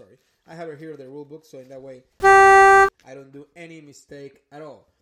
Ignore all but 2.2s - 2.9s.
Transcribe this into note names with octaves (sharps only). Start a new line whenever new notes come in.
G4